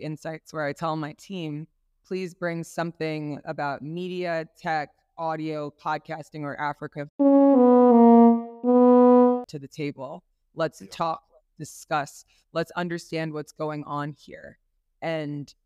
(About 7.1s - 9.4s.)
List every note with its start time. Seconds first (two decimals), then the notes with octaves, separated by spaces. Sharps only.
7.20 C#4
7.56 B3
7.92 A#3
8.65 B3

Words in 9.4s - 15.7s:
to the table. Let's Yeah. talk, discuss, let's understand what's going on here. And